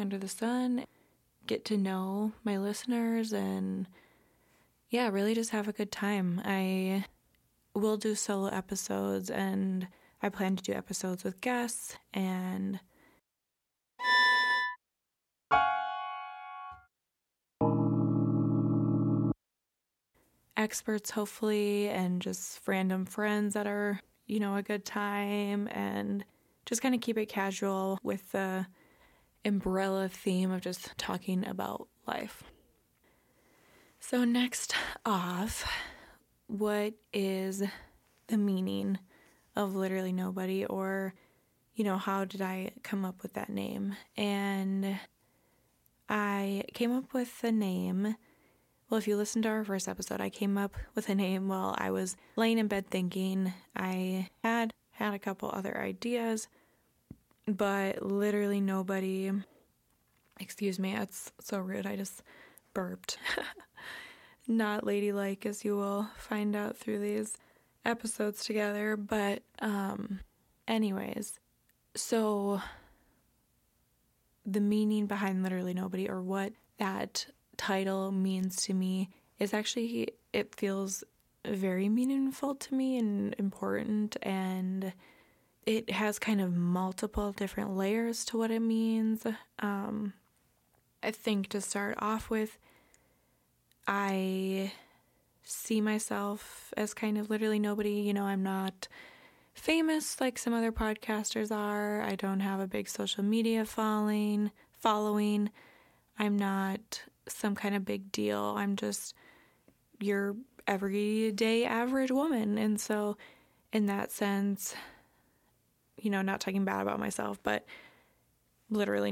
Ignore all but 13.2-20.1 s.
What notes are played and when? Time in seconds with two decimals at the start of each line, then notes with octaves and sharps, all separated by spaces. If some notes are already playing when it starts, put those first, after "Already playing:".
14.02 B5 A6
15.51 F5 F#5 G#5 C#6 F6
17.61 A#2 D#3 G#3 C#4 D4 E4